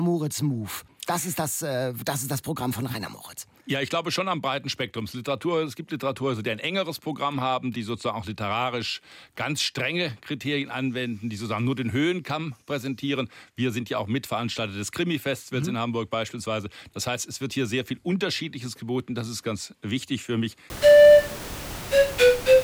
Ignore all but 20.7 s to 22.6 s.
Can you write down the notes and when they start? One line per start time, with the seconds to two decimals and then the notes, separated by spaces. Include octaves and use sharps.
20.83 D5
21.92 C#5
22.19 B4
22.47 C5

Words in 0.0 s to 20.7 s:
Moritz-Move? Das ist das, äh, das ist das Programm von Rainer Moritz. Ja, ich glaube schon am breiten Spektrum. Es Literatur, es gibt Literaturhäuser, die ein engeres Programm haben, die sozusagen auch literarisch ganz strenge Kriterien anwenden, die sozusagen nur den Höhenkamm präsentieren. Wir sind ja auch Mitveranstalter des Krimi-Festivals in Hamburg beispielsweise. Das heißt, es wird hier sehr viel Unterschiedliches geboten. Das ist ganz wichtig für mich.